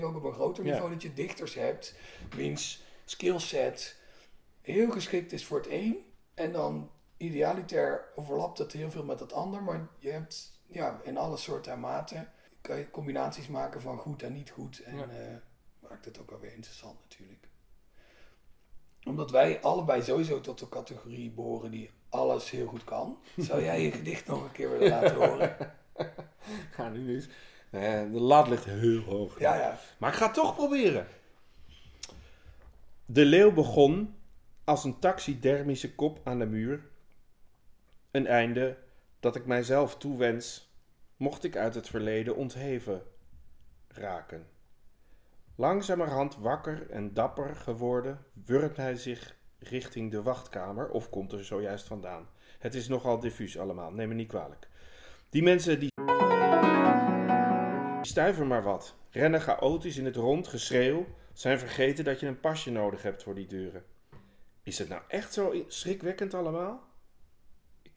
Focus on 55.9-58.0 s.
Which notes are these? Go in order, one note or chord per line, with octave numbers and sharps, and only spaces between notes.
C#3
B4
F#3 B4
A#4
C#3 F#4
E4
F#3 D#4
C#4
A#2 B3
F#3
A#2 B3
F#3
C#3